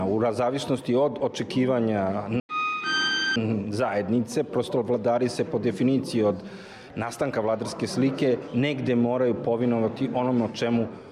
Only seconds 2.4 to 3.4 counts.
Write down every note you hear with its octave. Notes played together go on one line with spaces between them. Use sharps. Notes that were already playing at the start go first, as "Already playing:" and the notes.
D#6
G6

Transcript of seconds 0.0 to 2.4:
U zavisnosti od očekivanja